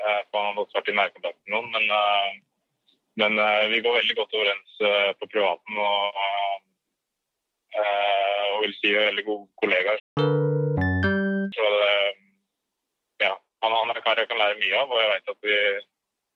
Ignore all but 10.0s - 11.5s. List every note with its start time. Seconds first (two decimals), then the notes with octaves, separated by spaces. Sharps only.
10.17 D3 A#4 B4
10.77 F#2 A6
11.03 G3 G6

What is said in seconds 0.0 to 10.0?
For han hadde også vært i nærkontakt med noen. Men, men vi går veldig godt overens på privaten og, og vil si veldig gode kollegaer.